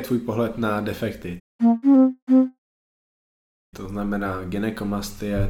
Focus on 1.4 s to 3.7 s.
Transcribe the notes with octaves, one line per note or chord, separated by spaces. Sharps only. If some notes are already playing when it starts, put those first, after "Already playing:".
A#3
C#4
C4
C4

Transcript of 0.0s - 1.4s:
tvůj pohled na defekty?